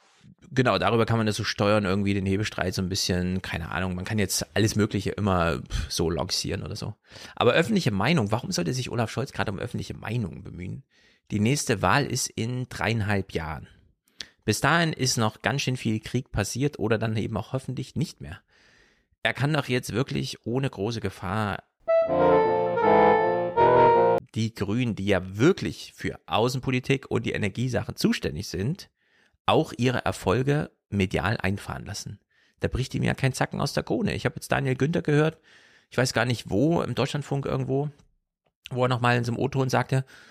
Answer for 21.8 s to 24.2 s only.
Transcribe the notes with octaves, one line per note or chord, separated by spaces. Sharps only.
E5
F2 D3 F3
A#4
A4
A#2 F3
A#4
G#2 E3 A4
A#2 F3
E2 B2 A#4
B4
A#4
A#2 F3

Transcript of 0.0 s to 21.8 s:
Genau, darüber kann man das so steuern, irgendwie den Hebestreit so ein bisschen, keine Ahnung, man kann jetzt alles Mögliche immer so loxieren oder so. Aber öffentliche Meinung, warum sollte sich Olaf Scholz gerade um öffentliche Meinung bemühen? Die nächste Wahl ist in dreieinhalb Jahren. Bis dahin ist noch ganz schön viel Krieg passiert oder dann eben auch hoffentlich nicht mehr. Er kann doch jetzt wirklich ohne große Gefahr